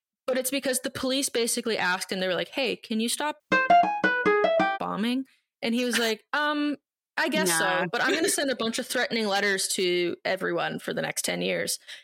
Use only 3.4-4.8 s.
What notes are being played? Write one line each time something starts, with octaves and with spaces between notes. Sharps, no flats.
C5
F5
G#5
B4
G#4
E5
G4